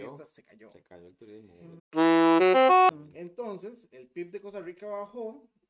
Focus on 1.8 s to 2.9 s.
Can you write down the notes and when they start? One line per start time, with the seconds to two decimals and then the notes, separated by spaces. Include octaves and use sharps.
1.95 E3
2.40 F#3
2.54 C4
2.69 F#4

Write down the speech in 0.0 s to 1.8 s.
turistas se cayó. Se cayó el turismo.